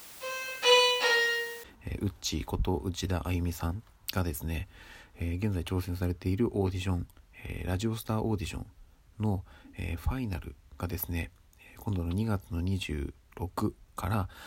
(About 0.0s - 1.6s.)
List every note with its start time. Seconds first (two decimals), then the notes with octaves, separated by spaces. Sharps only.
0.21 C5
0.62 B4
1.01 A#4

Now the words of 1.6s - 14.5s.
えー、うっちーこと内田あゆみさんがですね、えー現在挑戦されているオーディション、えーラジオスターオーディションの、えーファイナルがですね、今度の2月の26から、